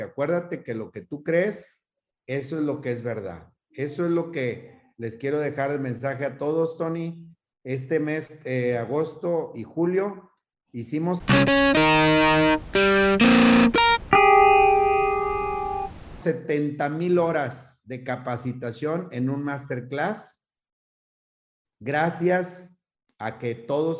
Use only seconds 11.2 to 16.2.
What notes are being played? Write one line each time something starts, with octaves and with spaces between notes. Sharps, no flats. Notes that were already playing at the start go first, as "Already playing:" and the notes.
C2 C#4
C#4
D#4 A#4
G3
A#3 C4
A#4 A#5
G4 G#4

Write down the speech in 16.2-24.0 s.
70 mil horas de capacitación en un masterclass gracias a que todos